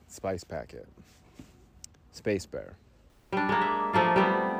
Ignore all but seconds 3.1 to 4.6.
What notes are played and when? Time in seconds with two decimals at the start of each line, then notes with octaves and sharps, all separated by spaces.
3.32 G3 D4
3.49 G#3 A#3
3.61 E5
3.93 F3 A3 A#3 F4
4.16 G3 B3 C4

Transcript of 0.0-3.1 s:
spice packet, Space Bear,